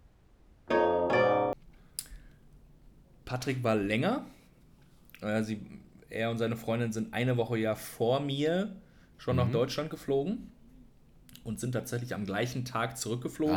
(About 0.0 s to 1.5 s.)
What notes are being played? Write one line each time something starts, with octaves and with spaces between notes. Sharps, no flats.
F2 D#4 C#5
G#2 B2 C#4 D5